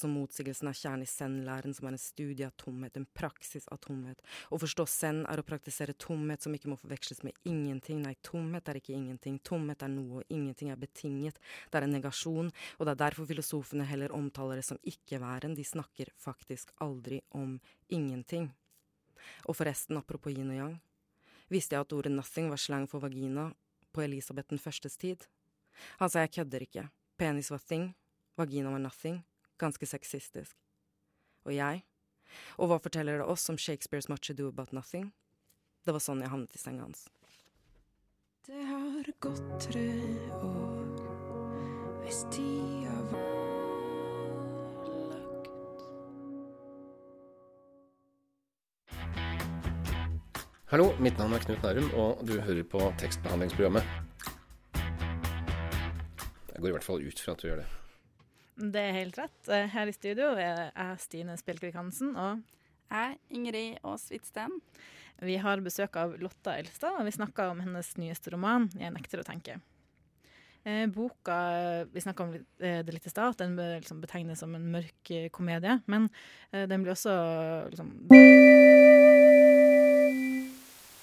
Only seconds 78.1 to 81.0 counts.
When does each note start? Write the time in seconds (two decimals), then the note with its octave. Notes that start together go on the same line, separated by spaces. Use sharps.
78.11 C4 D5 B6 D7